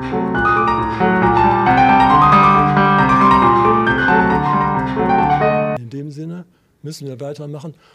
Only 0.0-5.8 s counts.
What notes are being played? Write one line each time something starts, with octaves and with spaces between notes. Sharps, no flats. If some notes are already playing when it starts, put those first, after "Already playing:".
Already playing: C3 F#6
F#3 A3
A#2 F#6
D#6
A3 D6
A#5
A2
F#3 A3
A#2 A#5
A5
G3
A5
C3 F#5
G5
G3 A5
A#5
D3 C6
D#6
G3 D#6
D6
D3
G3
C3 A#5
D6
G3 C6
A#5
A#2 C6
A3 D6
C3 G6
F#6
F#3 A3 A5
A5
D3 A#5
C6
G3
A#5
C3
F#3 A3
G5
D3 A5
F#5
A3 D#5